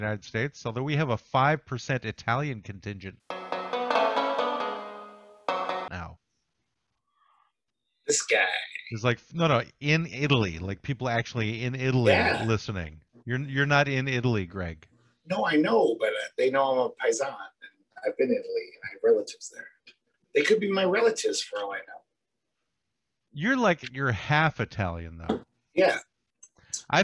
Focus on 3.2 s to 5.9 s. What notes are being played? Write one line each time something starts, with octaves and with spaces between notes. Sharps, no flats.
F#3
F#3
B3
D4
A3 C#4
C#4 E4
B3 D4
G#3
F#3
F#3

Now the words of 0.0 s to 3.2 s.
United States. Although we have a 5% Italian contingent